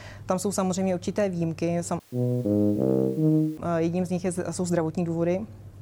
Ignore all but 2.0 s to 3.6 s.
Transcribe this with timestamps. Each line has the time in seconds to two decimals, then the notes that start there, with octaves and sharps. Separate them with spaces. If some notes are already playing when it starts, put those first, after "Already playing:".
2.13 B2
2.44 G#2
2.76 C2
3.17 D#3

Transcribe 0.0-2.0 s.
tam jsou samozřejmě určité výjimky.